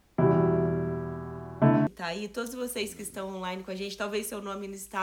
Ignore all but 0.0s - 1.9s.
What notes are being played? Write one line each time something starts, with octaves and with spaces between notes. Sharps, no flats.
E2 B2 G3 E4
D3 A3 E4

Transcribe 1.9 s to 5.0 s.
está aí, todos vocês que estão online com a gente, talvez seu nome não está